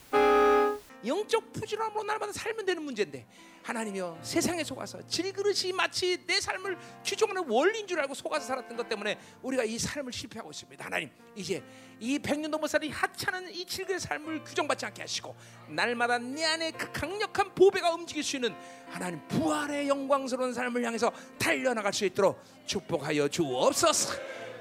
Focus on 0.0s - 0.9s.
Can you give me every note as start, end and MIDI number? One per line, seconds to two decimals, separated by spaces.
0.14 0.72 60
0.14 0.72 62
0.14 0.72 68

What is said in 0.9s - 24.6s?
영적 부지런함으로 날마다 살면 되는 문제인데 하나님이여 세상에 속아서 질그릇이 마치 내 삶을 규정하는 원리인 줄 알고 속아서 살았던 것 때문에 우리가 이 삶을 실패하고 있습니다. 하나님 이제 이 백년 넘어 살이 하찮은 이 질그릇의 삶을 규정받지 않게 하시고 날마다 내 안에 그 강력한 보배가 움직일 수 있는 하나님 부활의 영광스러운 삶을 향해서 달려나갈 수 있도록 축복하여 주옵소서